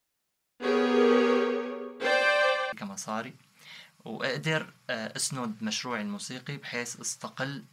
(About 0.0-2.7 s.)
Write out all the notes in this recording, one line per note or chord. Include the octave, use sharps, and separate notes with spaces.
B3 G4 G#4 A#4 C#5
C5 D5 G5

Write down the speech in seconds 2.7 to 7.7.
كمصاري. وأقدر آه، أسند مشروعي الموسيقي بحيث أستقل